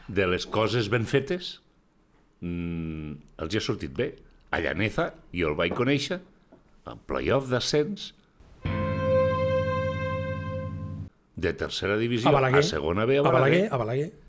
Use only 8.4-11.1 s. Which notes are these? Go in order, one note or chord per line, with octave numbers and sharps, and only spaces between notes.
G#1 F#2 A2 C5